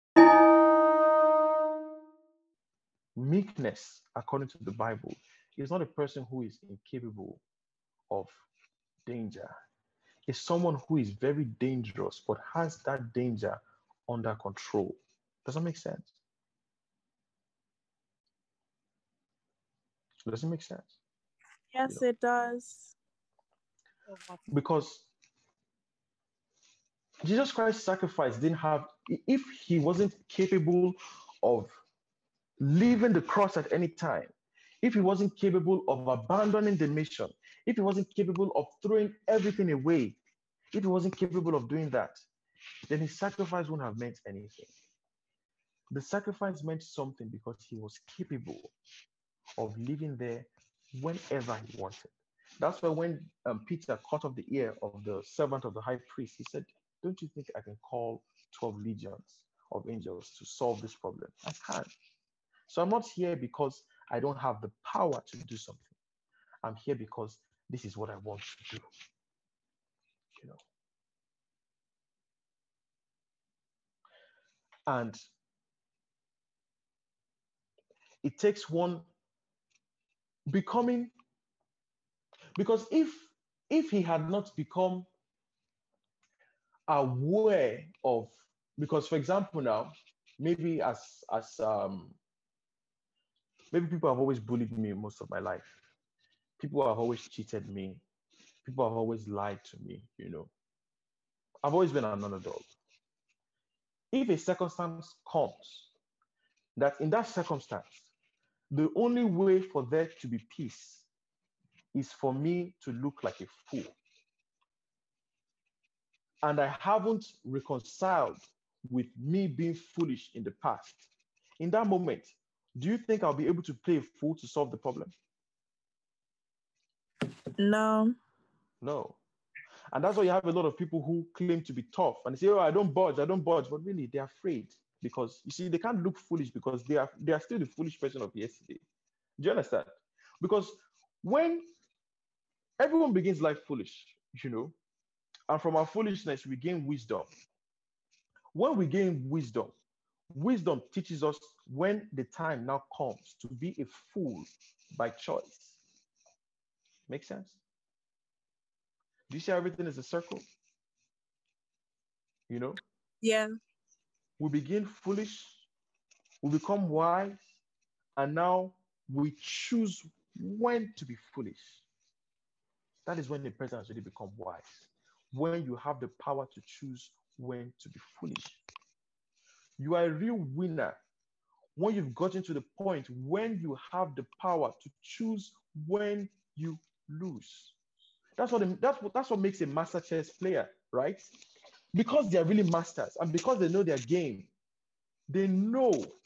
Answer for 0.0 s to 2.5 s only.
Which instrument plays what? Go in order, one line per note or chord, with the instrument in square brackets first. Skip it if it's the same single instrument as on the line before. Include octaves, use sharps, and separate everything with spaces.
[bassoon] D#4 [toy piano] E4 D#5 G#5